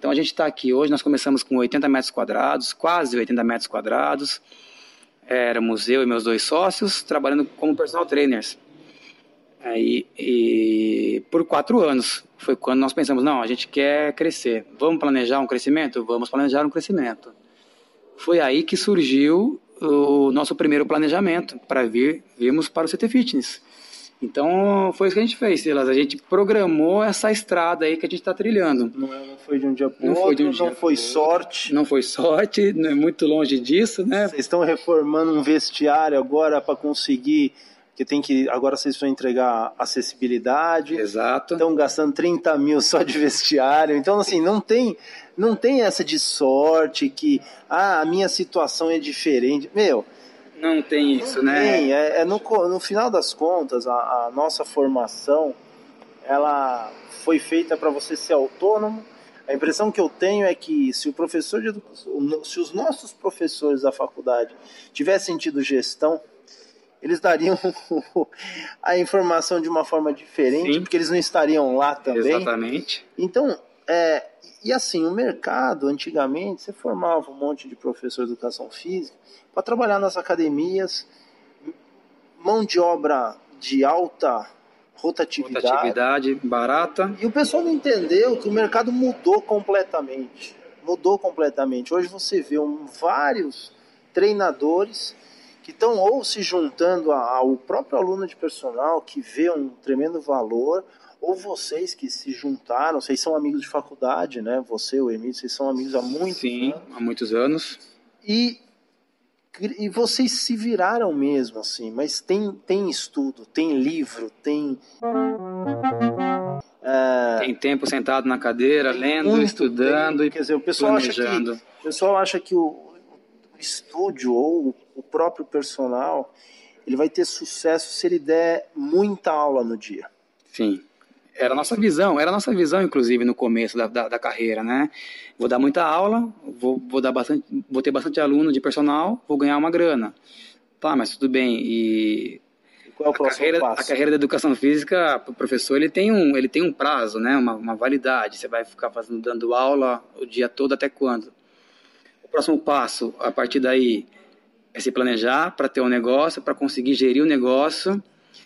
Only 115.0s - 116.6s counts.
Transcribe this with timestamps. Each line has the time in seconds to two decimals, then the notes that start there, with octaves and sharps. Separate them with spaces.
115.02 A#3
115.12 A3 C4
115.38 F#3
115.64 A#2 C#4
115.82 C4
115.91 A#2
116.00 A#3
116.17 F#3 C4
116.43 C#3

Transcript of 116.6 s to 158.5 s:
Uh, tem tempo sentado na cadeira, lendo, estudando tempo. e Quer dizer, o pessoal planejando. Acha que, o pessoal acha que o, o estúdio ou o próprio personal ele vai ter sucesso se ele der muita aula no dia. Sim. Era a nossa visão, era a nossa visão, inclusive, no começo da, da, da carreira, né? Vou dar muita aula, vou, vou, dar bastante, vou ter bastante aluno de personal, vou ganhar uma grana. Tá, mas tudo bem. E qual é o a carreira, passo? a carreira da educação física, o professor ele tem um, ele tem um prazo, né? Uma, uma validade. Você vai ficar fazendo, dando aula o dia todo até quando? O próximo passo, a partir daí, é se planejar para ter um negócio, para conseguir gerir o negócio